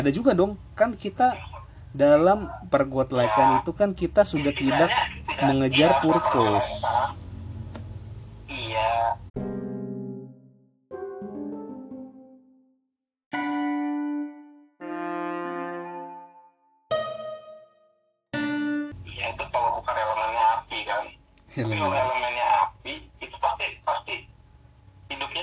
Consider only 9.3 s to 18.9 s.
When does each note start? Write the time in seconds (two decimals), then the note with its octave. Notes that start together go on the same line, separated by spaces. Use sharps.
9.36 C3 G3 G#3 B3
10.91 F#4 G4 C5
11.22 G#3
11.35 C#4 D4
11.52 A4
11.69 C4
11.91 C4
13.33 D4 F#5 B5
14.81 F3 D#4
15.45 C#4 A6
15.85 A5
16.91 D#5
18.34 D4